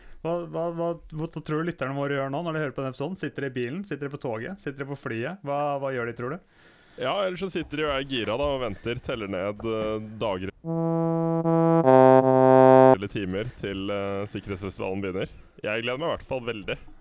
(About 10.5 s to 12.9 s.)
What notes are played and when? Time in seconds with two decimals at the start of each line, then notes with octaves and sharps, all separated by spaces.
10.66 E3
11.44 E3
11.84 C3
12.22 C3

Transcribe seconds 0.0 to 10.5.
Hva, hva, hva, hva tror du lytterne våre gjør nå når de hører på denne episoden? Sitter de i bilen? Sitter de på toget? Sitter de på flyet? Hva gjør de, tror du? Ja, ellers så sitter de og er gira da og venter, teller ned uh, dager